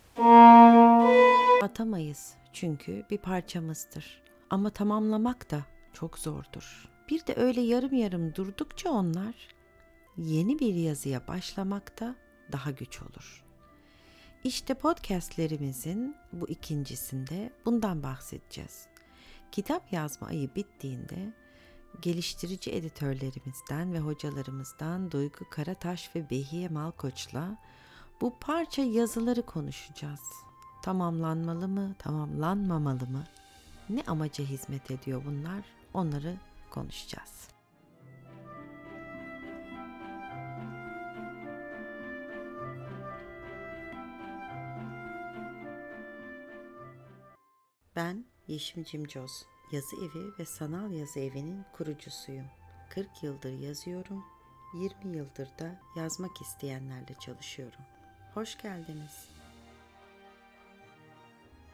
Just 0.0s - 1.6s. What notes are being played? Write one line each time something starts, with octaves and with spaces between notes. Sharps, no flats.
A#3
B4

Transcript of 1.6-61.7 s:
atamayız çünkü bir parçamızdır. Ama tamamlamak da çok zordur. Bir de öyle yarım yarım durdukça onlar yeni bir yazıya başlamakta daha güç olur. İşte podcastlerimizin bu ikincisinde bundan bahsedeceğiz. Kitap yazma ayı bittiğinde geliştirici editörlerimizden ve hocalarımızdan Duygu Karataş ve Behiye Malkoç'la bu parça yazıları konuşacağız. Tamamlanmalı mı, tamamlanmamalı mı? Ne amaca hizmet ediyor bunlar? Onları konuşacağız. Ben Yeşim Cimcoz, yazı evi ve sanal yazı evinin kurucusuyum. 40 yıldır yazıyorum, 20 yıldır da yazmak isteyenlerle çalışıyorum. Hoş geldiniz.